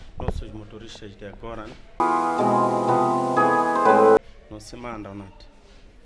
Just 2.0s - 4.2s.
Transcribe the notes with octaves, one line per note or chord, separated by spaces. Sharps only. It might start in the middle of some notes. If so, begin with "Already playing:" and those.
Already playing: E3 B3 F4 G#4
B2 G#3 C4
C3 F3 B3
E3 B3 G#4
C5
A2 G#3 C4 B4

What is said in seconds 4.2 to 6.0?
não se mandam nada.